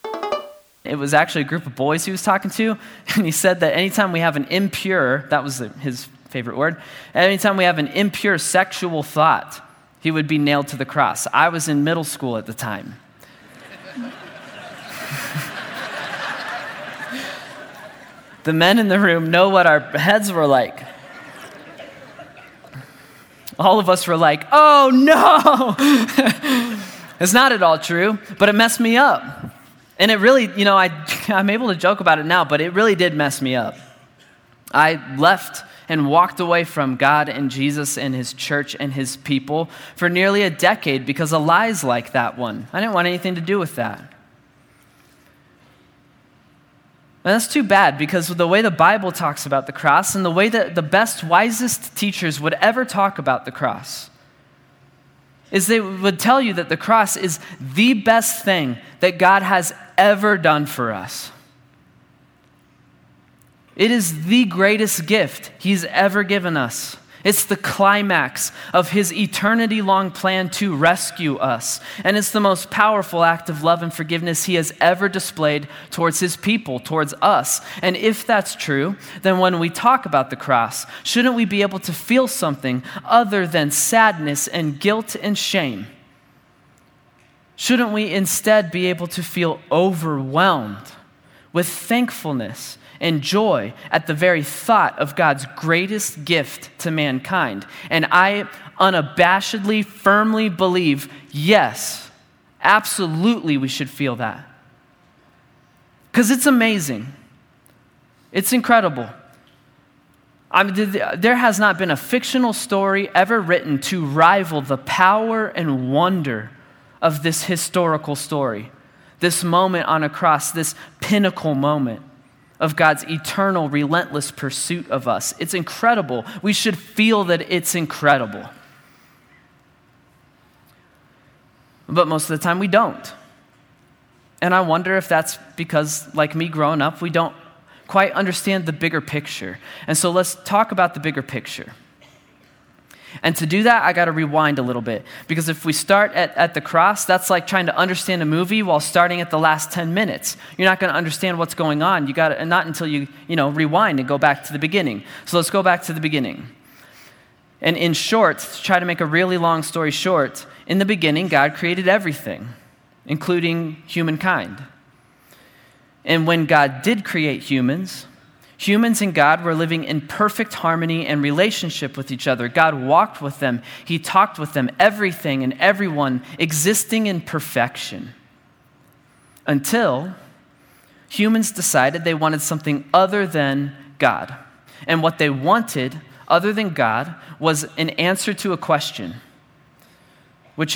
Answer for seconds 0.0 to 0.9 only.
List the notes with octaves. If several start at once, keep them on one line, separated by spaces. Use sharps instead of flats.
A4
E4
G#4
D5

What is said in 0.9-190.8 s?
it was actually a group of boys he was talking to, and he said that anytime we have an impure, that was his favorite word, anytime we have an impure sexual thought, he would be nailed to the cross. I was in middle school at the time. the men in the room know what our heads were like all of us were like, oh no! it's not at all true, but it messed me up. And it really, you know, I, I'm able to joke about it now, but it really did mess me up. I left and walked away from God and Jesus and His church and His people for nearly a decade because of lies like that one. I didn't want anything to do with that. And that's too bad because the way the Bible talks about the cross and the way that the best, wisest teachers would ever talk about the cross is they would tell you that the cross is the best thing that God has ever done for us. It is the greatest gift He's ever given us. It's the climax of his eternity long plan to rescue us. And it's the most powerful act of love and forgiveness he has ever displayed towards his people, towards us. And if that's true, then when we talk about the cross, shouldn't we be able to feel something other than sadness and guilt and shame? Shouldn't we instead be able to feel overwhelmed with thankfulness and joy at the very thought of God's greatest gift to mankind. And I unabashedly, firmly believe yes, absolutely, we should feel that. Because it's amazing, it's incredible. I mean, there has not been a fictional story ever written to rival the power and wonder of this historical story, this moment on a cross, this pinnacle moment of God's eternal, relentless pursuit of us. It's incredible. We should feel that it's incredible. But most of the time, we don't. And I wonder if that's because, like me growing up, we don't quite understand the bigger picture. And so let's talk about the bigger picture. And to do that, I got to rewind a little bit. Because if we start at, at the cross, that's like trying to understand a movie while starting at the last 10 minutes. You're not going to understand what's going on. You got to, not until you, you know, rewind and go back to the beginning. So let's go back to the beginning. And in short, to try to make a really long story short, in the beginning, God created everything, including humankind. And when God did create humans, humans and God were living in perfect harmony and relationship with each other. God walked with them, He talked with them, everything and everyone existing in perfection. Until humans decided they wanted something other than God. And what they wanted, other than God, was an answer to a question, which